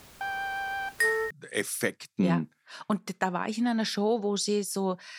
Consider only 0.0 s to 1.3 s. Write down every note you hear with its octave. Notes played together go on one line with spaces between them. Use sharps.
G5
A4 A#6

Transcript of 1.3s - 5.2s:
Effekten. Ja. Und da war ich in einer Show, wo sie so